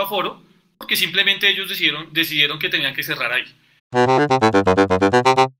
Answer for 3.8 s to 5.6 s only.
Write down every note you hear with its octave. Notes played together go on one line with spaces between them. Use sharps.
B2
C3
D3
C3
A2
G2
F#2
G2
F#2
G2
B2
C3
C3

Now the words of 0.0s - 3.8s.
a foro, porque simplemente ellos decidieron, decidieron que tenían que cerrar ahí.